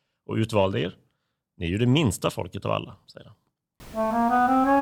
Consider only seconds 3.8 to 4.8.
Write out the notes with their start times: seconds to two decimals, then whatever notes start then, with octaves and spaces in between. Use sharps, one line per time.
3.94 A3
4.12 A#3
4.30 B3
4.48 C4
4.66 C#4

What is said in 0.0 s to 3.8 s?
och utvalde er. Ni är ju det minsta folket av alla, säger han.